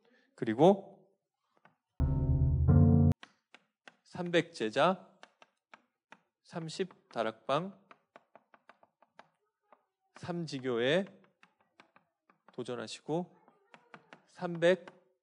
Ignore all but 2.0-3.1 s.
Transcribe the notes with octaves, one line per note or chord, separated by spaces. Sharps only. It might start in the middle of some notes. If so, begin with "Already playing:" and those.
Already playing: E1 D2 C3
F#2 D3 F3 A#3